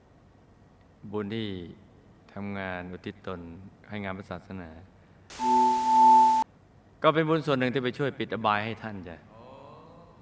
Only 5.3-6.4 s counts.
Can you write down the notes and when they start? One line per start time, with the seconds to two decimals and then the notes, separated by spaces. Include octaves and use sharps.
5.39 B3 F#4 A5
5.86 A5